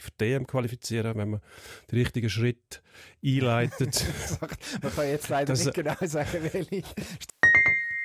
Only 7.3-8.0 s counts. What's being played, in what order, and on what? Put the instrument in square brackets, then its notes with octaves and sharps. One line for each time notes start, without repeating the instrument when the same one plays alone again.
[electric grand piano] A#6
C7
C7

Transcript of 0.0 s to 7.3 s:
für die EM qualifizieren, wenn man den richtigen Schritt einleitet. Man kann jetzt leider Das- nicht genau sagen, welche. ist